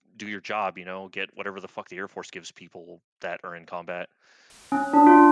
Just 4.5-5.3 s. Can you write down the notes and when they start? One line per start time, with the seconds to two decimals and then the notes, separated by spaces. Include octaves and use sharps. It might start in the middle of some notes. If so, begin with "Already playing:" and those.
4.72 C#4
4.93 D4
5.07 F4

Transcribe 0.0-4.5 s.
do your job, you know, get whatever the fuck the Air Force gives people that are in combat.